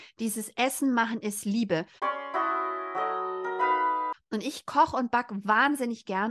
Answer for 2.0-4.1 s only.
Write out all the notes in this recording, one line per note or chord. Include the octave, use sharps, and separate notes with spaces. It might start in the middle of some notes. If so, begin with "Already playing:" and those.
C#4 C#5 D5 C6
E4 F#4 D#5 A5
F#3 A4 D#5 D6
A#4
D#4 B4 F5 B5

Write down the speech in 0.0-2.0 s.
Dieses Essen machen ist Liebe.